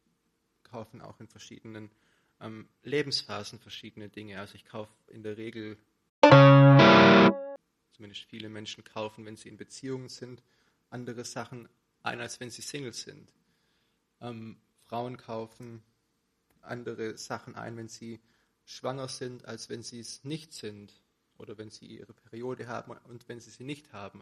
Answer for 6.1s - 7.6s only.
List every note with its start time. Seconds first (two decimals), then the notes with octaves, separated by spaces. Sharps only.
6.23 D4
6.31 C#3 C#4
6.79 G3 A#3 E4